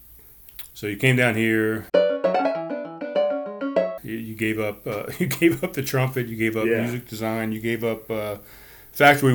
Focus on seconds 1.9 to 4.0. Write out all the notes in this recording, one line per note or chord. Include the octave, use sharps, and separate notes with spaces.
F#3 B4 D5
C#4
F#3 C#5 E5
F#5 A5
C#4
E5 G#5
E3
B3 D4
E3
B3 D4
G#3 D5 F#5
C#4
G#3
C#4
F#3 C#5 E5